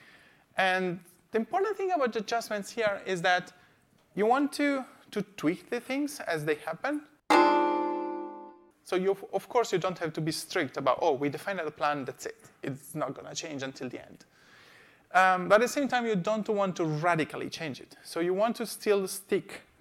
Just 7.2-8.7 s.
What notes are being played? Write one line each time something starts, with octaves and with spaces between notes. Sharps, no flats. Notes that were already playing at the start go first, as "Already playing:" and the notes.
G#3 C4 D4 D#4 F4